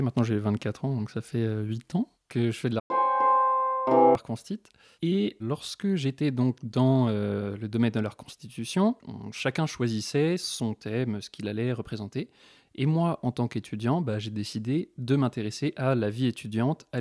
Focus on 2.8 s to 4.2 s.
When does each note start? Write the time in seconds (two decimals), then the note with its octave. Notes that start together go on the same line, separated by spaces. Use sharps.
2.90 C5 C#5 G5 G#5
3.20 C5
3.87 C3 E3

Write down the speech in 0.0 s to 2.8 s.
Maintenant, j'ai 24 ans, donc ça fait euh, 8 ans que je fais de la